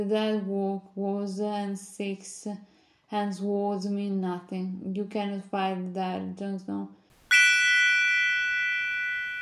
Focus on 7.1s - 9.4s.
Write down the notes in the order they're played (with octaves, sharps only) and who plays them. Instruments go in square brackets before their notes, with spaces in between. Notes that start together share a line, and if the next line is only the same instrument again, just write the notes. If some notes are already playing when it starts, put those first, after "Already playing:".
[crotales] F#6 B6 D7 E7 G7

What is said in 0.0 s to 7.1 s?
the dead walk was and six hands words mean nothing. You cannot fight the dead, don't know.